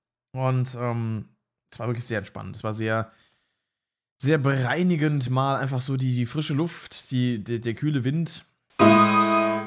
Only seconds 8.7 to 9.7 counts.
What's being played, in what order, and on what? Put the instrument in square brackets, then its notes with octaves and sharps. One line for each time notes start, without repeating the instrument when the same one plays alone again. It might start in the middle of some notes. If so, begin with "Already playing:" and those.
[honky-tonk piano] A2 G#3 E4 [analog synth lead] D#6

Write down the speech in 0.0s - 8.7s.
und ähm, es war wirklich sehr entspannt. Es war sehr, sehr bereinigend, mal einfach so die, die frische Luft, die, die, der kühle Wind,